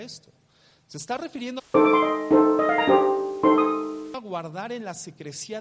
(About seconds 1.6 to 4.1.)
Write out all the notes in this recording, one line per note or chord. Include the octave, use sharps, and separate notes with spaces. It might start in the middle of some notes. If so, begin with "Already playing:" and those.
D#4 A4 C5 D6
D6
C6
D#5
D#4 A4 C5
D#5
F5
A#5
D4 G4 C5
D#4 A4 C5 C6
D#6